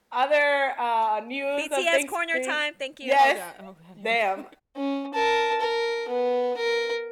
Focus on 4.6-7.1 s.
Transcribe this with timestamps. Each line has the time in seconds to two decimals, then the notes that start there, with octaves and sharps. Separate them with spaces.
4.76 C#4
5.14 A#4 A5
5.61 A#4
6.08 B3
6.57 A#4